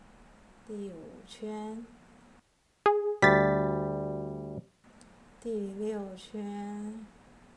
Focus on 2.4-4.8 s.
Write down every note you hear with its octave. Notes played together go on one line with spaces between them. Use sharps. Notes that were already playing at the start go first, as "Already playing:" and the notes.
G#4
D2 G3 A6 B6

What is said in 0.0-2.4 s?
第五圈，